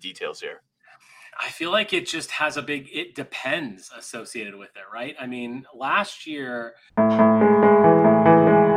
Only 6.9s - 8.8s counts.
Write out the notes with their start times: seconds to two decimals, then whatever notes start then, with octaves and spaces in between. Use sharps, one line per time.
6.97 A2
7.19 A2
7.41 G#3
7.63 G#3
7.84 E3
8.04 A2
8.26 E3
8.47 G#3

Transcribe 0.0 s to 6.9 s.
details here? I feel like it just has a big it depends associated with it, right? I mean, last year